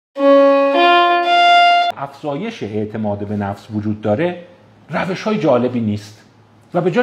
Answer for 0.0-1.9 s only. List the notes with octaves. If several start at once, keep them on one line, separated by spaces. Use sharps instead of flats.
C#4
F4
F5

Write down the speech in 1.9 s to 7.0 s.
افزایش اعتماد به نفس وجود داره روش های جالبی نیست. و به جای